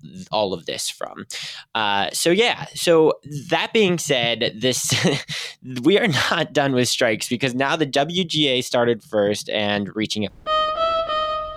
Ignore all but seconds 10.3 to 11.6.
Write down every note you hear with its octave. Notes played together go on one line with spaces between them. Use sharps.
D#5
E5
D#5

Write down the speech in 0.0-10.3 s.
all of this from. Uh, so yeah. So that being said, this we are not done with strikes because now the WGA started first and reaching a